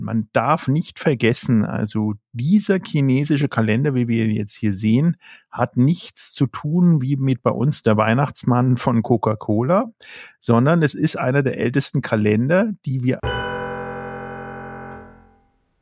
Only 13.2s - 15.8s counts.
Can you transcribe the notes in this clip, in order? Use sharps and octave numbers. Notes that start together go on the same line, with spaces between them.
F1 B4 F#7